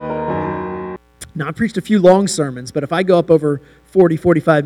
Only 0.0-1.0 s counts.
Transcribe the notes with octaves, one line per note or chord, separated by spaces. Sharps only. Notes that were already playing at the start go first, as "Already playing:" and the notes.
Already playing: D#2 D#3 B4 D#5
A#4
F#2 D#3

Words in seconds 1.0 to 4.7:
Now, I preached a few long sermons, but if I go up over 40, 45